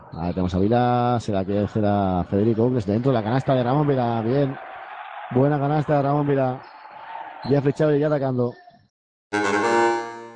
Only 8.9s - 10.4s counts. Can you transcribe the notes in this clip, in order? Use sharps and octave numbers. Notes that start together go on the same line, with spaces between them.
G#2
G2
G#2
A#2